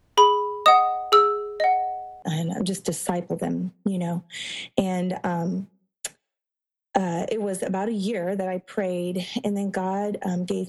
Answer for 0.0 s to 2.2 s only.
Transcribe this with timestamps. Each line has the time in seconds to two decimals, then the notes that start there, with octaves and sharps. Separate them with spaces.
0.17 G#4 B5
0.66 D#5 F#5 D#6
1.12 G#4 E6
1.60 D#5 F#5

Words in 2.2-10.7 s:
and just disciple them, you know. And um, uh, it was about a year that I prayed, and then God um, gave